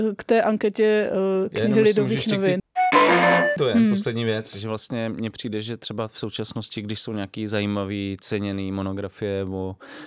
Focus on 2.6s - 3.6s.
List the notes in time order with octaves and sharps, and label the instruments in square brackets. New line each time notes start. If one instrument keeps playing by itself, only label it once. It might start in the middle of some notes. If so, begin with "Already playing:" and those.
[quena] F#5
[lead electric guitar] D3 B4 [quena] C6
[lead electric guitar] E2 F3 [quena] F4
[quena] D5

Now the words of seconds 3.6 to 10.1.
To je hmm. poslední věc, že vlastně mně přijde, že třeba v současnosti, když jsou nějaký zajímavý, ceněný monografie o